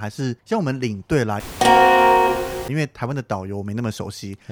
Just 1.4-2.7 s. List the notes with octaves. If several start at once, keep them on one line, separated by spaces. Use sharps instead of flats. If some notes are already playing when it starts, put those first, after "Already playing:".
A#3 C4 F#4 A#4